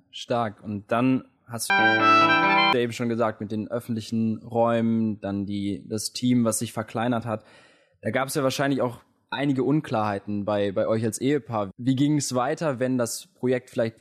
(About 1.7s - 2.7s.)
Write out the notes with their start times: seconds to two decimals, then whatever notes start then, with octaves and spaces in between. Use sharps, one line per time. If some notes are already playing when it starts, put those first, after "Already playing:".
Already playing: G3 G5
1.79 A2
2.00 D4 E5
2.21 E3
2.28 G5
2.43 G3 A5
2.56 C6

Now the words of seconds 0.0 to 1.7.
stark. Und dann hast